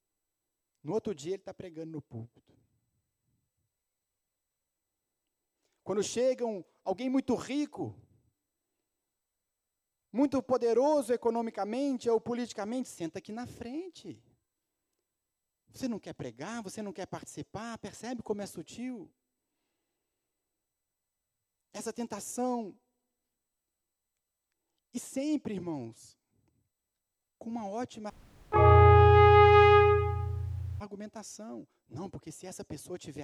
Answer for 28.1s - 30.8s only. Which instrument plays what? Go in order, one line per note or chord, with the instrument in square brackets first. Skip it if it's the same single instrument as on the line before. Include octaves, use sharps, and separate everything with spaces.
[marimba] F2 A#2 D#5 [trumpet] G#4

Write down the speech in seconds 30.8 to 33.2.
argumentação. Não, porque se essa pessoa estiver